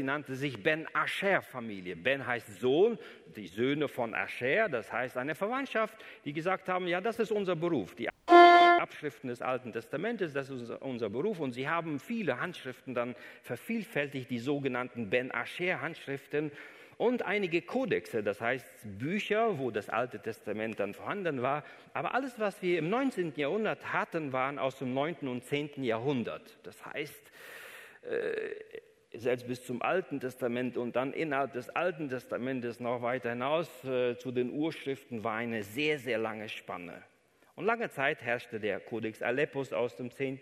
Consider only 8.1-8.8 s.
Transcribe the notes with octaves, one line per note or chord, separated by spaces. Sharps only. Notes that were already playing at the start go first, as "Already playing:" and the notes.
F4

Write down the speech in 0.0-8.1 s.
nannte sich Ben Asher Familie. Ben heißt Sohn, die Söhne von Asher, das heißt eine Verwandtschaft, die gesagt haben, ja, das ist unser Beruf, die